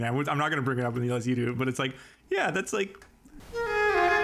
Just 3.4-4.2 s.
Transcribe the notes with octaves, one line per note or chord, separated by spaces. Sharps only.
A#4
A#4
G#4
G4
F4
G#4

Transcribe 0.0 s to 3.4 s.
I I'm not gonna bring it up unless you do. But it's like, yeah, that's like,